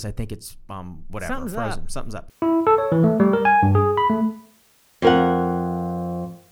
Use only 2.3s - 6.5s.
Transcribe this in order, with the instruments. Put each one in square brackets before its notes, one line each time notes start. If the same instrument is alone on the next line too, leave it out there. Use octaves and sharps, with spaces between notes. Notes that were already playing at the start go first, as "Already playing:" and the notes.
[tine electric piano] E4
A4
C#5
E3
A3
G3
A#4
G#5
G2
G#4
B5
A3
[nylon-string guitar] F2 A#4 F#5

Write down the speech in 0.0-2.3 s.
I think it's um whatever Something's frozen. up. Something's up.